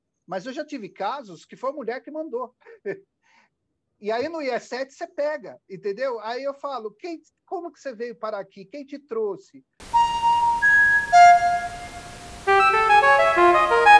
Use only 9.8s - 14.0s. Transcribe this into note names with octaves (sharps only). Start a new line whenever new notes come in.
A#5
G#6
F5
G4
E6
A4
G#5
C#5
E5
F4
D#5
A#4
G#5